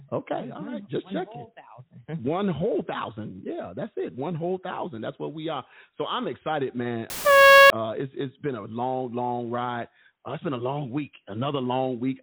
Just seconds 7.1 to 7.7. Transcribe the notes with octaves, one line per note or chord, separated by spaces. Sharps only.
C#5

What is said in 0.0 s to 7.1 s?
Okay, all right, just One checking. whole thousand. One whole thousand. Yeah, that's it. One whole thousand. That's what we are. So I'm excited, man.